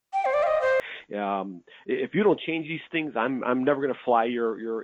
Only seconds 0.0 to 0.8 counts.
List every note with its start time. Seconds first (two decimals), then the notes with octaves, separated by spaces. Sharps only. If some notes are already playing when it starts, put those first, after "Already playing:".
0.13 G5
0.25 C5
0.34 D5
0.43 F5
0.47 D#5
0.61 C5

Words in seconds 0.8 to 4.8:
Um, if you don't change these things, I'm I'm never going to fly your your